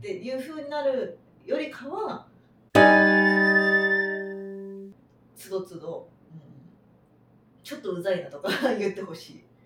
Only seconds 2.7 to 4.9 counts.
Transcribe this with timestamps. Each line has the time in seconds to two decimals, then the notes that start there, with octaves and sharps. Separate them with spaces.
2.75 G3 D#4 B4 G#5 A6